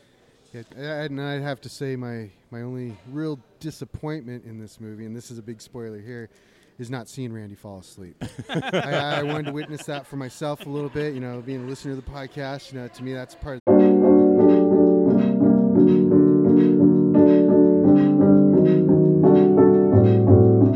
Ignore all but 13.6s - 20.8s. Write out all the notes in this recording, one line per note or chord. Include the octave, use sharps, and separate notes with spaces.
G3 A#3 D4 F#4 C5
G3 A#3 D4 F#4 C5
F#3 A3 D4 G4
F#3 A3 D4 G4
C3 G3 A#3
C3 G3 A#3
D3 F#3 A#3
D3 F#3 A#3
D3 F#3 A#3
D3 F#3 A#3
F#3 A3 D4
F#3 A3 D4
D3 G3 C4 G4
D3 G3 C4 G4
D#3 F#3 C4
D#3 F#3 C4
C3 G3 D4 F#4 A4
C3 G3 D4 F#4 A4
A2 G3 C4 F#4
A2 G3 C4 F#4
C3